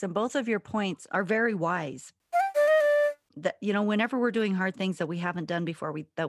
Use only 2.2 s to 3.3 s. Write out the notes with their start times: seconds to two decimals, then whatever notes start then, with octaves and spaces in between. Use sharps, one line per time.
2.33 F5
2.40 G5
2.55 D5
2.67 D#5
2.80 D5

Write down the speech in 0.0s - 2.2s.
And both of your points are very wise.